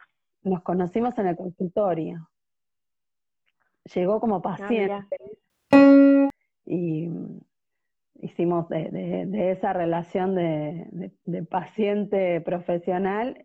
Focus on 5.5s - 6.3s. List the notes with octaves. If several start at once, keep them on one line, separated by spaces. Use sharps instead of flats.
C#4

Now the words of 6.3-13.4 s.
y hicimos de, esa relación de, paciente profesional,